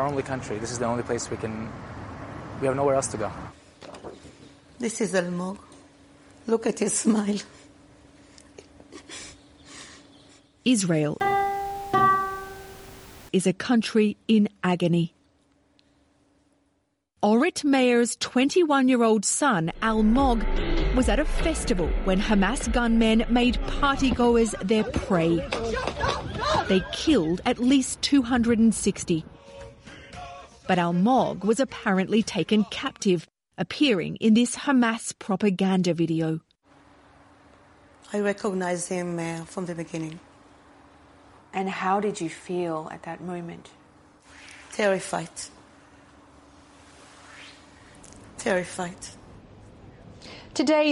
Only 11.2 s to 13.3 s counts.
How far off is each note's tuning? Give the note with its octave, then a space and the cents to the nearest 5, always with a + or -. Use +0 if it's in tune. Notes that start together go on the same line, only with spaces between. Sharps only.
G4 +25
G4 -25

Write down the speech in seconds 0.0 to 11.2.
only country. This is the only place we can we have nowhere else to go. This is Almog. Look at his smile. Israel